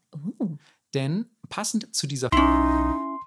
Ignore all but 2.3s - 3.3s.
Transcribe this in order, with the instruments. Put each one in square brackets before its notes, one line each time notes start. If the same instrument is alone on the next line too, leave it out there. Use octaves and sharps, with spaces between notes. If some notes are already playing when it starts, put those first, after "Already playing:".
[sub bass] B1 [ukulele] C#4 E4 [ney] D#4 [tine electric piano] C6